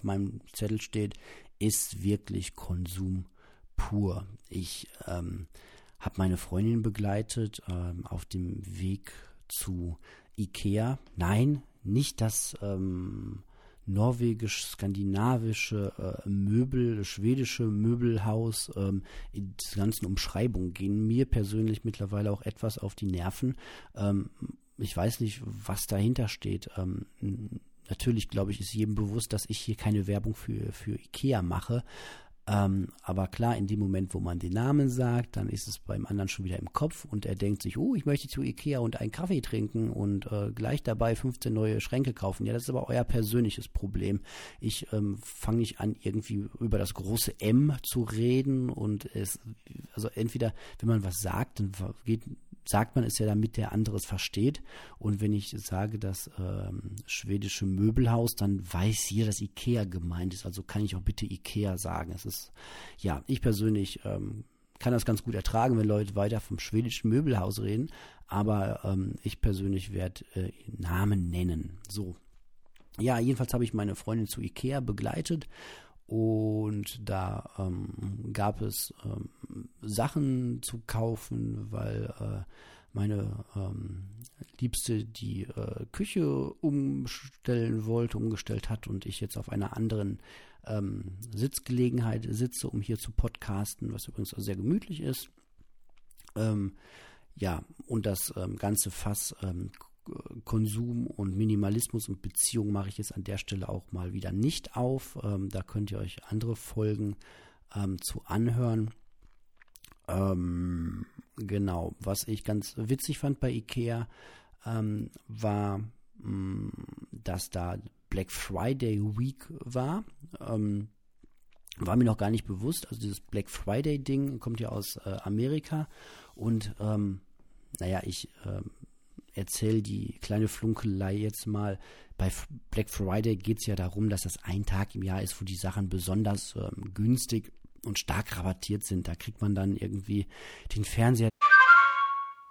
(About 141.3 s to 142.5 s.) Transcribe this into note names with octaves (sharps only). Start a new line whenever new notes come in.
D6
G6
C6
F6
C#6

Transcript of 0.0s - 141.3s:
meinem Zettel steht, ist wirklich Konsum pur. Ich ähm, habe meine Freundin begleitet ähm, auf dem Weg zu Ikea. Nein, nicht das ähm, norwegisch-skandinavische äh, Möbel, schwedische Möbelhaus. Ähm, die ganzen Umschreibungen gehen mir persönlich mittlerweile auch etwas auf die Nerven. Ähm, ich weiß nicht, was dahinter steht. Ähm, natürlich, glaube ich, ist jedem bewusst, dass ich hier keine Werbung für, für Ikea mache. Ähm, aber klar, in dem Moment, wo man den Namen sagt, dann ist es beim anderen schon wieder im Kopf und er denkt sich, oh, ich möchte zu Ikea und einen Kaffee trinken und äh, gleich dabei 15 neue Schränke kaufen. Ja, das ist aber euer persönliches Problem. Ich ähm, fange nicht an, irgendwie über das große M zu reden und es, also entweder, wenn man was sagt, dann geht sagt man es ja damit der andere es versteht. Und wenn ich sage, das ähm, schwedische Möbelhaus, dann weiß jeder, dass Ikea gemeint ist. Also kann ich auch bitte Ikea sagen. Es ist, ja, ich persönlich ähm, kann das ganz gut ertragen, wenn Leute weiter vom schwedischen Möbelhaus reden. Aber ähm, ich persönlich werde äh, Namen nennen. So. Ja, jedenfalls habe ich meine Freundin zu Ikea begleitet und da ähm, gab es ähm, Sachen zu kaufen, weil äh, meine ähm, Liebste die äh, Küche umstellen wollte, umgestellt hat und ich jetzt auf einer anderen ähm, Sitzgelegenheit sitze, um hier zu podcasten, was übrigens auch sehr gemütlich ist. Ähm, ja, und das ähm, ganze Fass ähm, Konsum und Minimalismus und Beziehung mache ich jetzt an der Stelle auch mal wieder nicht auf. Ähm, da könnt ihr euch andere Folgen ähm, zu anhören. Ähm, genau, was ich ganz witzig fand bei Ikea ähm, war, mh, mm, dass da Black Friday Week war. Ähm, war mir noch gar nicht bewusst. Also dieses Black Friday Ding kommt ja aus äh, Amerika und ähm, naja, ich ähm, erzähl die kleine Flunkelei jetzt mal. Bei Black Friday geht's ja darum, dass das ein Tag im Jahr ist, wo die Sachen besonders ähm, günstig und stark rabattiert sind. Da kriegt man dann irgendwie den Fernseher,